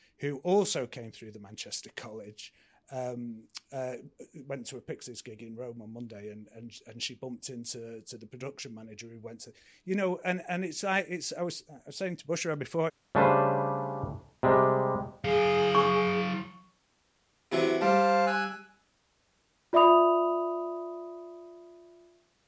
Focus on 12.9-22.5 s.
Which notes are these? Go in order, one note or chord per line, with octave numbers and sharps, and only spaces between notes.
C#3 G3 A3 D4 B4 C5
C3 G3 G#3
F#3 G#4 F5
C#6
C3 E3 F#3
G3 C5 F5 A5
G#5 E6 F#6
F4 D5 E5 B5 D#6 F7